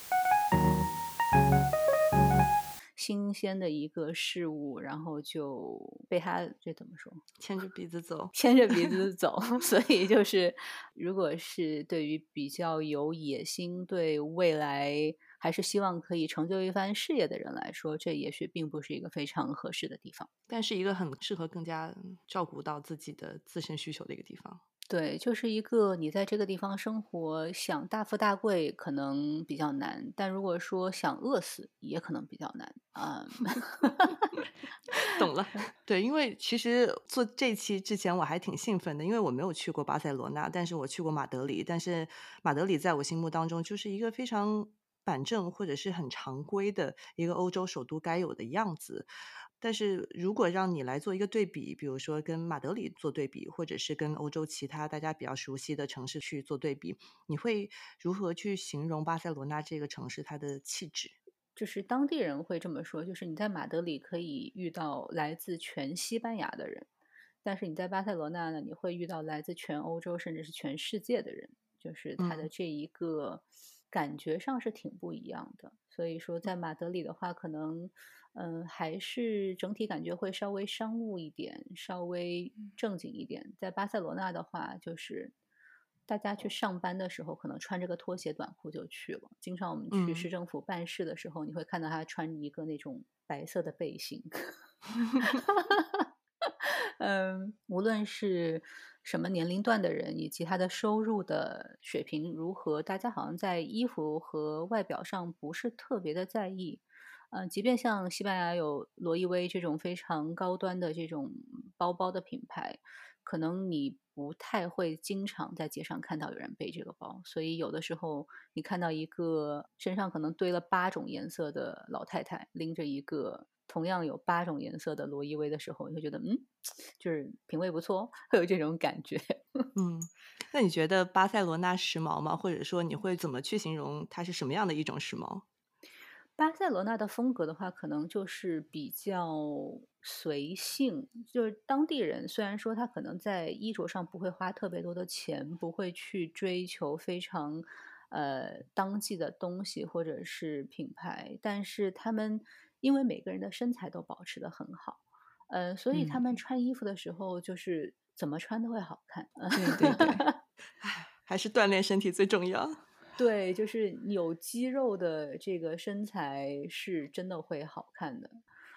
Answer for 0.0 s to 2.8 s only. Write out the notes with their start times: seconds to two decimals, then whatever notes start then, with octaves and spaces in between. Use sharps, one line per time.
0.12 F#5
0.25 F#5
0.31 G#5
0.52 D#2 D#3 F#3 A#5
1.20 A#5
1.32 C#2 C#3 F#3 G#5
1.52 F#5
1.73 D#5
1.88 C#5
1.93 D#5
2.12 C#2 C#3 F#3 G#5
2.30 F#5
2.39 G#5